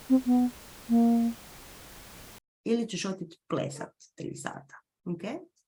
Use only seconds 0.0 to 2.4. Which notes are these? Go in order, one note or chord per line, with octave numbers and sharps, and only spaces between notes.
C4
B3
A#3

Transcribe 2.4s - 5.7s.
ili ćeš otići plesat tri sata. Ok?